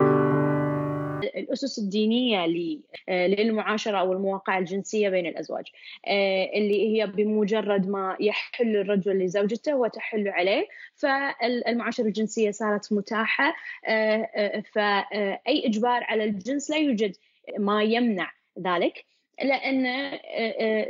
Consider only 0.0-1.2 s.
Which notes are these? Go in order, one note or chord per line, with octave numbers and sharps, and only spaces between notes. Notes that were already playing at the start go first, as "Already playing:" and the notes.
Already playing: B2 D3 G4
D3